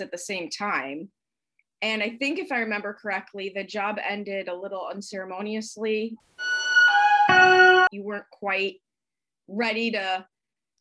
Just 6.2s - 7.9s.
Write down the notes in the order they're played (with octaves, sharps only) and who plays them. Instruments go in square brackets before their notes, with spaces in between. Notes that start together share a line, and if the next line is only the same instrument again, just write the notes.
[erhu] F#6
G#5
[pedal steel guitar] F#4 [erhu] F#6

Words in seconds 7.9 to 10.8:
You weren't quite ready to